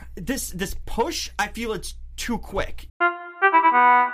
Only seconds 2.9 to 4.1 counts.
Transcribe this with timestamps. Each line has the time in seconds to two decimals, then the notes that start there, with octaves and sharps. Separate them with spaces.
3.00 F4
3.42 G4
3.53 E4
3.63 E4
3.74 B3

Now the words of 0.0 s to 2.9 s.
this this push, I feel it's too quick.